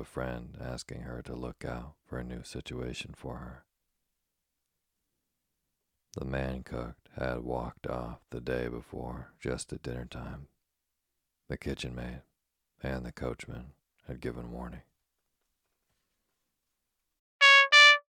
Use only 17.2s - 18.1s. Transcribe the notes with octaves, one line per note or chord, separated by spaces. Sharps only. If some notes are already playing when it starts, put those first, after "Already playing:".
C#5
D5